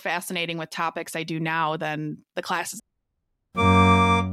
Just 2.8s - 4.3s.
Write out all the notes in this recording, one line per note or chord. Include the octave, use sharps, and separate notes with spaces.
F#2 A#3 D6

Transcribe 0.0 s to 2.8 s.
fascinating with topics I do now than the classes